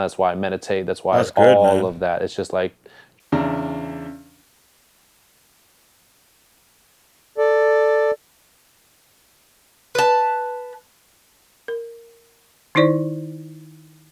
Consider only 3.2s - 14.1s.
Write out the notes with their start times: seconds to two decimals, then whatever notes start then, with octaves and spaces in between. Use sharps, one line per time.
3.32 E2 C#3 D4 A#5
7.38 A4 D5
9.95 B4 A5
11.68 A#4
12.75 D#3 D#4 E4 C5 D5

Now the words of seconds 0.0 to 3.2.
That's why I meditate. That's why That's good, all man. of that. It's just like